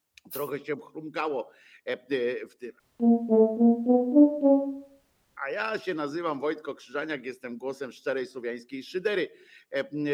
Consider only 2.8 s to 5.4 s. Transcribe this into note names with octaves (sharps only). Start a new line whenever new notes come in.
A#3
A3
A#3
B3
D4
C#4